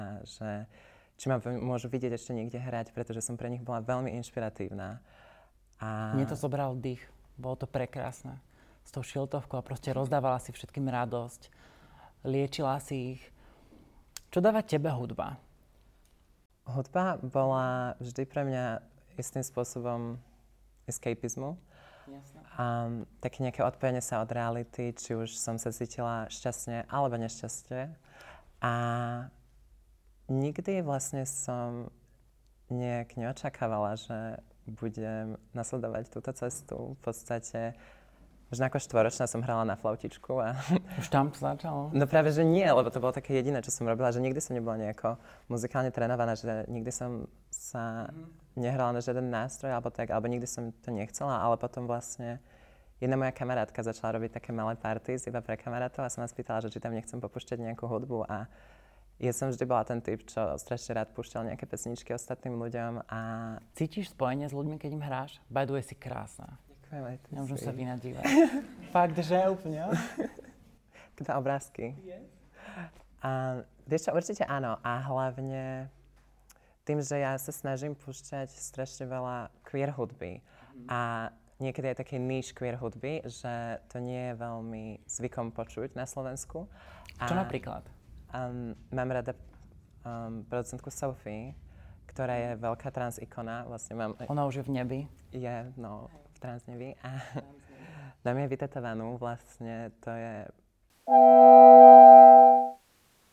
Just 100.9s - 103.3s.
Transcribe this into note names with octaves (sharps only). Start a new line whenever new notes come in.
B3 E5 G5